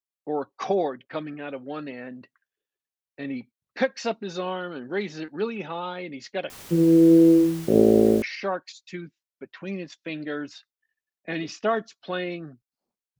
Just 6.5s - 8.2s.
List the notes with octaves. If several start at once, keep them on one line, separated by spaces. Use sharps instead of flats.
E3
A1